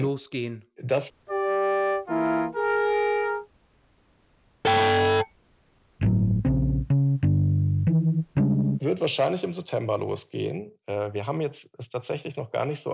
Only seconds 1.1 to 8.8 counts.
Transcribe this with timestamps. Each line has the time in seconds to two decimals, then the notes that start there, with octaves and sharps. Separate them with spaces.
1.30 G4 D5
2.08 E3 A#3 E4 F4 G#4 A#4
2.55 G#4 A#4
4.66 A4 G5
6.01 G1 A2 C3 F#3
6.45 A#1 C#3 C4
6.90 C#3
7.23 G2 D3
7.87 D#3 E3
8.37 C#3 G3 G#3 D4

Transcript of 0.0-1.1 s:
losgehen. Das